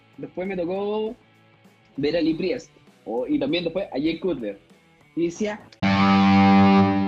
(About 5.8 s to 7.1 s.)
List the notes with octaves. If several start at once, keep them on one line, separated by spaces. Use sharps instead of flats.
G2